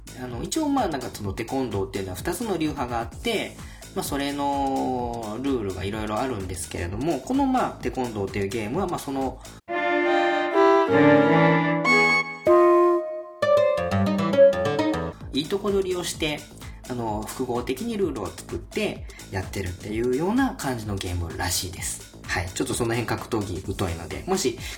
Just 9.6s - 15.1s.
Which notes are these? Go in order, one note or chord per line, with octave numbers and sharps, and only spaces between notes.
D4 F4
D#5 G5
E4 G4
A2 D3 C#4 D4 A#4
E3 D4
B3 G#4 C#6
F4 D#5
D5
C5
F2
G2
D#4
E3
C#4
F2
D3
D#4
E2